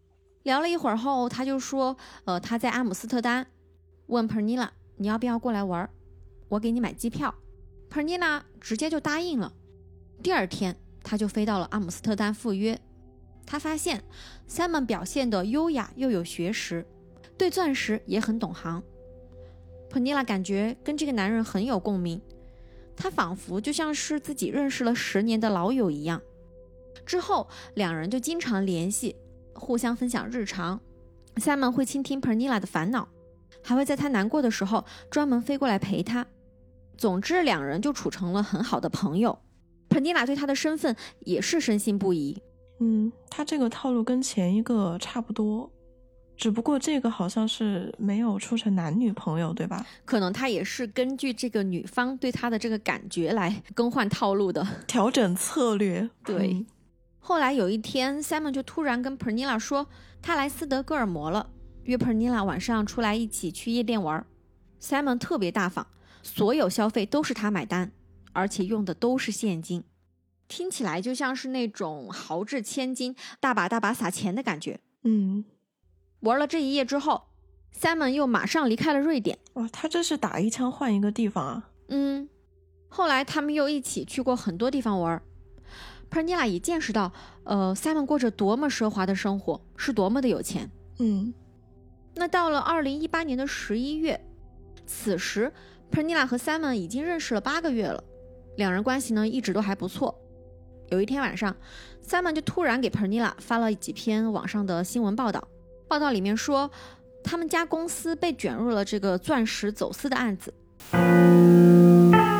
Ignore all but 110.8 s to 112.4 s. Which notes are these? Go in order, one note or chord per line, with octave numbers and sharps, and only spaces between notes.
F3 A#3 C#4 B4
A4
G#4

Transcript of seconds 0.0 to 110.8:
聊了一会儿后，他就说，呃，他在阿姆斯特丹，问 Pernilla 你要不要过来玩儿，我给你买机票。Pernilla 直接就答应了。第二天，他就飞到了阿姆斯特丹赴约。他发现 Simon 表现的优雅又有学识，对钻石也很懂行。Pernilla 感觉跟这个男人很有共鸣，他仿佛就像是自己认识了十年的老友一样。之后，两人就经常联系，互相分享日常。Simon 会倾听 Pernilla 的烦恼，还会在她难过的时候专门飞过来陪她。总之，两人就处成了很好的朋友。Pernilla 对他的身份也是深信不疑。嗯，他这个套路跟前一个差不多，只不过这个好像是没有处成男女朋友，对吧？可能他也是根据这个女方对他的这个感觉来更换套路的。调整策略。对嗯 后来有一天，Simon 就突然跟 Pernilla 说，他来斯德哥尔摩了，约 Pernilla 晚上出来一起去夜店玩。Simon 特别大方，所有消费都是他买单，而且用的都是现金，听起来就像是那种豪掷千金、大把大把撒钱的感觉。嗯，玩了这一夜之后，Simon 又马上离开了瑞典。哇，他这是打一枪换一个地方啊。嗯，后来他们又一起去过很多地方玩儿。Pernilla 也见识到，呃，Simon 过着多么奢华的生活，是多么的有钱。嗯那到了二零一八年的十一月，此时 Pernilla 和 Simon 已经认识了八个月了，两人关系呢一直都还不错。有一天晚上，Simon 就突然给 Pernilla 发了几篇网上的新闻报道，报道里面说他们家公司被卷入了这个钻石走私的案子，